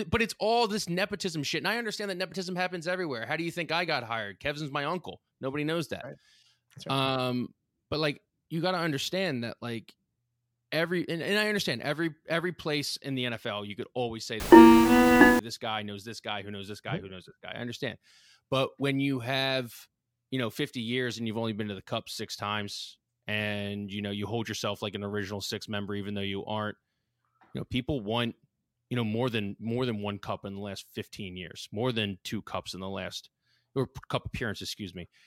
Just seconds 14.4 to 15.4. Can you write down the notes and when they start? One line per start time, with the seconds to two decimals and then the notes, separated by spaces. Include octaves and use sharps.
14.52 A#3 E4
14.87 B3
15.21 D#4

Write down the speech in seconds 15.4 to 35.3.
this guy knows this guy who knows this guy who knows this guy. I understand, but when you have you know 50 years and you've only been to the Cup six times and you know you hold yourself like an original six member even though you aren't, you know people want you know more than more than one cup in the last 15 years, more than two cups in the last or cup appearance, excuse me,